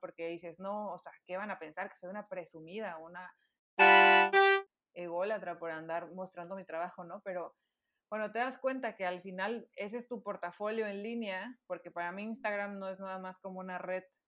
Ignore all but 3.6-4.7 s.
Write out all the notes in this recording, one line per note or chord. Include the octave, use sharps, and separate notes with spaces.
G3 F4 F#5 A5 B5
G4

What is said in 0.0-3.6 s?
Porque dices, no, o sea, ¿qué van a pensar? Que soy una presumida, una